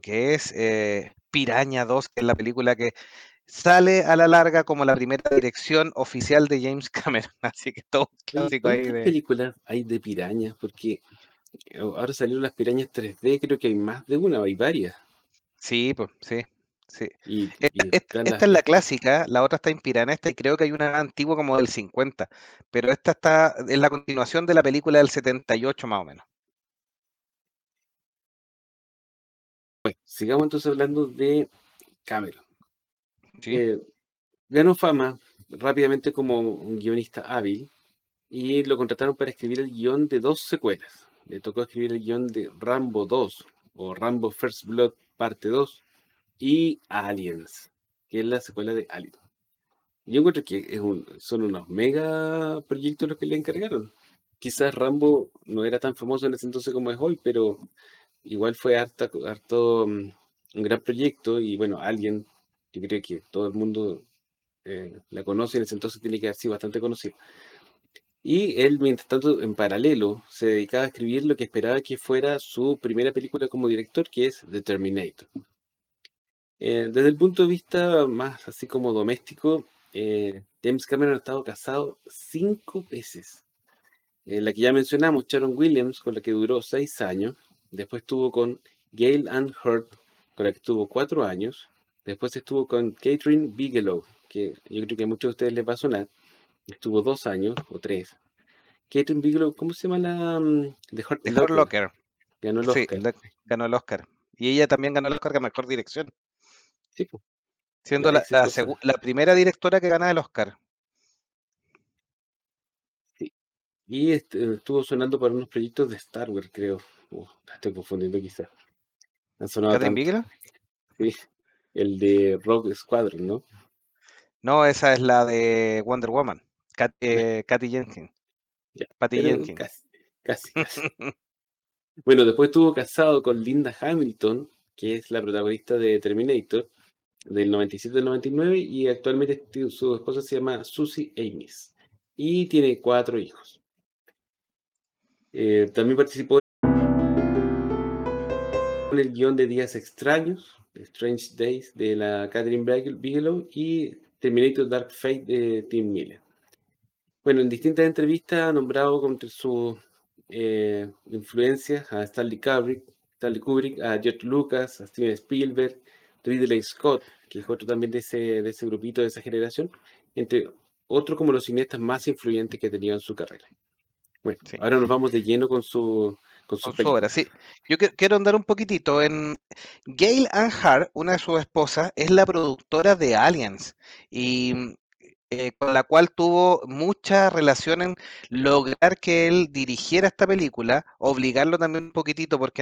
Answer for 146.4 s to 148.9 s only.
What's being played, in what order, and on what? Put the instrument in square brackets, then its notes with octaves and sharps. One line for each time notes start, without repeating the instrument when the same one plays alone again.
[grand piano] C2 C3 E3 B3 [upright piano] E4
[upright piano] D4
E4
F4
G4
A4
B4
C5
C5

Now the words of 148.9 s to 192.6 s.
en el guion de Días Extraños, Strange Days, de la Catherine Bigelow y Terminator Dark Fate de Tim Miller. Bueno, en distintas entrevistas ha nombrado entre sus eh, influencias a Stanley Kubrick, Stanley Kubrick, a George Lucas, a Steven Spielberg, Ridley Scott, que es otro también de ese, de ese grupito, de esa generación, entre otros como los cineastas más influyentes que tenido en su carrera. Bueno, ahora nos vamos de lleno con su, con su, obra. Sí, yo quiero andar un poquitito en Gail Ann Hart, una de sus esposas, es la productora de Aliens y eh, con la cual tuvo mucha relación en lograr que él dirigiera esta película, obligarlo también un poquitito porque